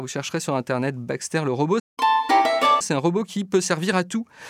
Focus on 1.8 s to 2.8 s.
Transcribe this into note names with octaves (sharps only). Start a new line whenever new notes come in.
A5 C6
D#4 E4 G4 C#5
E5
C#5 D5 G#5 A5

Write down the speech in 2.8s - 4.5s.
C'est un robot qui peut servir à tout